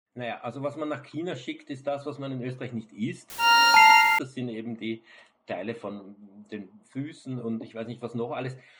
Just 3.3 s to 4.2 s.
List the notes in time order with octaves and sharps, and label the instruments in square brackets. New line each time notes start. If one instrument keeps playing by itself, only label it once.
[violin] A#5 F6
[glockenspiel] A5 C7